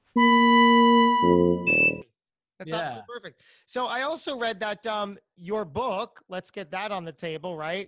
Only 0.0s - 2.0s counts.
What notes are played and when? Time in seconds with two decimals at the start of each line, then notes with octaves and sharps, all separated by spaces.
0.16 A#3 B5
1.22 F2
1.67 D#1 E7